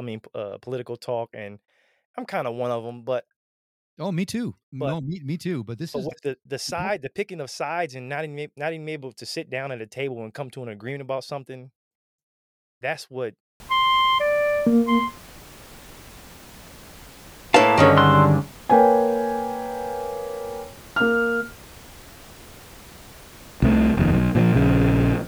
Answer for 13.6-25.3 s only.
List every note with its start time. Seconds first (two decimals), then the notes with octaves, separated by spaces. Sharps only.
13.71 C6
14.20 D5
14.67 A#3
14.88 C6
17.54 A2 A#3 B4 F5 A5
17.78 G2 D3 D#3 G#3 C#4
17.97 C6 E6 F#6
18.69 A#3 B4 C#5 G5 G#5
20.96 A#3 F6
23.62 C2 C3 A3
23.97 F1 D#2
24.12 B1
24.35 A#2 E3 F3
24.54 A#1 C#3